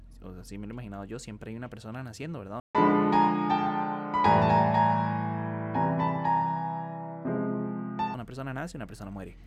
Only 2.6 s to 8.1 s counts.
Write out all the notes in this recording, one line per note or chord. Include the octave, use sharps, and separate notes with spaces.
D3 F3 G#3 A5 B5
G#5 A#5
G5 A5
B5
A2 E3 G3 G#5 A#5
A5
G#5 A#5
G#5 A#5
C3 E3 G3 G#5 A#5
A5 B5
G#5 A#5
C3 F3 G#3
A5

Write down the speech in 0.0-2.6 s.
o así me lo he imaginado yo, siempre hay una persona naciendo, ¿verdad?